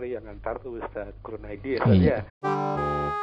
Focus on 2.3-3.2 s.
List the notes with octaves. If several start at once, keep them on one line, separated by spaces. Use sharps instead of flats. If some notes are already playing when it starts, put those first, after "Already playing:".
D3 G3 G4
D2 G#4